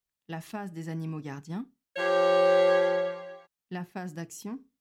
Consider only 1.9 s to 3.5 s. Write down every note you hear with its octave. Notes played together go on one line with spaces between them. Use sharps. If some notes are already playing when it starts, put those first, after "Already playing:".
F3 G4 C#5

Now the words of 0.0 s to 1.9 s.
La phase des animaux gardiens,